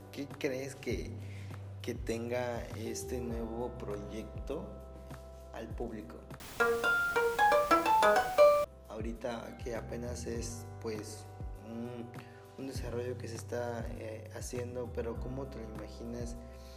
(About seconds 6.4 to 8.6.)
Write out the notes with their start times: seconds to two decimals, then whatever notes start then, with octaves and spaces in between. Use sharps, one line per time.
6.60 A#3
6.84 F5
7.16 A#4
7.39 G#5
7.52 D5
7.71 E4
7.86 A5
8.03 G#3
8.16 F#5
8.38 D5